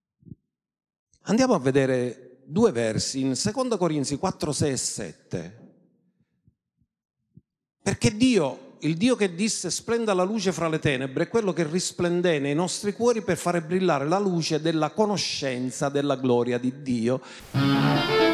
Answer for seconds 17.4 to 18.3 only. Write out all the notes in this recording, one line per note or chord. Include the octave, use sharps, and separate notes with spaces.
C#3
D2
F4
A4
E4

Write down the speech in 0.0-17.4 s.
Andiamo a vedere due versi in 2 Corinzi 4, 6 e 7. Perché Dio, il Dio che disse splenda la luce fra le tenebre, è quello che risplende nei nostri cuori per fare brillare la luce della conoscenza della gloria di Dio